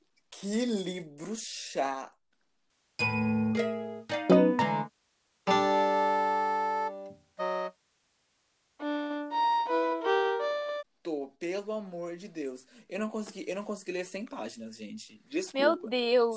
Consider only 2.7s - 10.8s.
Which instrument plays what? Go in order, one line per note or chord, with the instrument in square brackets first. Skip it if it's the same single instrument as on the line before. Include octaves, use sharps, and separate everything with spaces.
[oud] D#2 A2 B4 [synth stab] D#7
[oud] G#4 A#4 E5
D#4 D5 F5
[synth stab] F#3 C#4 D#4 [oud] B3 B4
[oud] D3 E3 G#3 [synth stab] A#5
[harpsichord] G3 D4 [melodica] A4
[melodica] F#3 D#5
[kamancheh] D4
A#5
E4 B4
G4 A#4
D5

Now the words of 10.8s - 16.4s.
Pelo amor de Deus. Eu não consegui, eu não consegui ler 100 páginas, gente. Desculpa. Meu Deus.